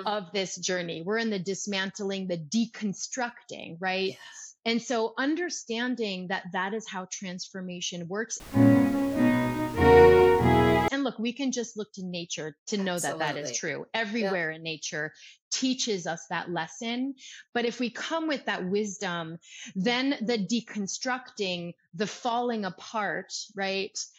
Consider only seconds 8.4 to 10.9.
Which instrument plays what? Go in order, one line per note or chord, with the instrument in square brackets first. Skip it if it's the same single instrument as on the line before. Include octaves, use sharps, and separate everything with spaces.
[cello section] A#2 G#3 B3 C#4
B2 G#3 B3 D#4
E2 C#3 E3 A#3 F#4 A#4
E2 B2 F#3 A#3 E4 G#4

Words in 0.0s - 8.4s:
of this journey. We're in the dismantling, the deconstructing, right? Yes. And so understanding that that is how transformation works.